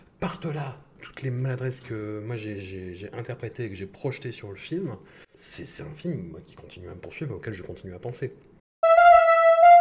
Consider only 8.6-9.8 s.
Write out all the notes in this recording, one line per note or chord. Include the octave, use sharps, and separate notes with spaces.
E5
F5
E5
E5
F5